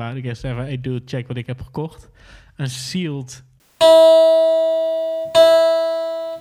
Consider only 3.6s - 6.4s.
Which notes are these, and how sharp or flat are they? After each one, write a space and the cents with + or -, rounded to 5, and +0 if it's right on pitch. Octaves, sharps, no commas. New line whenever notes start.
E4 -30
E4 -10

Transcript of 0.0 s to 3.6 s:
Waar ik eerst even, hey dude, check wat ik heb gekocht. Een sealed